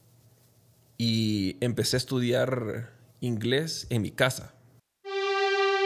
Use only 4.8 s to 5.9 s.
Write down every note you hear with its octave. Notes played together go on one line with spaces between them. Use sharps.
G4
G4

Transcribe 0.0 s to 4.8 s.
y empecé a estudiar inglés en mi casa,